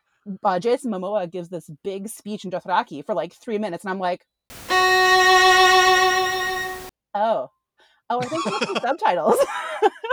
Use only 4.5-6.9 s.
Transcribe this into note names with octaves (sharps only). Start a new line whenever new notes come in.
F#4 A#6